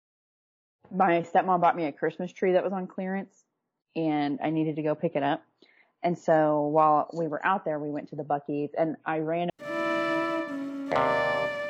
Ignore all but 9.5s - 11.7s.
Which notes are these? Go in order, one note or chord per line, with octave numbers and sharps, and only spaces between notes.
E4 D5
C#4
D#2 C3 D5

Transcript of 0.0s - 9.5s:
my stepmom bought me a Christmas tree that was on clearance and I needed to go pick it up. And so while we were out there, we went to the Buc-ee's and I ran